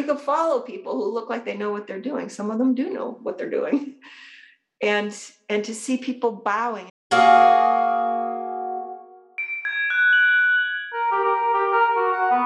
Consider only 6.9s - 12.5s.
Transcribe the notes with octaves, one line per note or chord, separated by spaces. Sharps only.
A#3 F#4 G#4
D7
G#6
F#6
F#7
A#4
G4
A#4
G4
A#4
F#4
F#5
B3